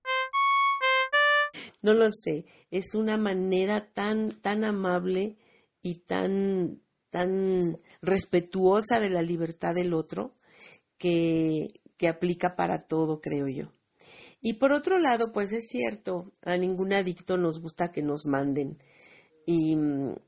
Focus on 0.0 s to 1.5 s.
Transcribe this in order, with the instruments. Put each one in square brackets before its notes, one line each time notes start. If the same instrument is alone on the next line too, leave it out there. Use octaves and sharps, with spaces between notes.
[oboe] C5
C#6
C5
D5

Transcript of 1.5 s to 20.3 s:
No lo sé, es una manera tan, tan amable y tan, tan respetuosa de la libertad del otro que, que aplica para todo, creo yo. Y por otro lado, pues es cierto, a ningún adicto nos gusta que nos manden. Y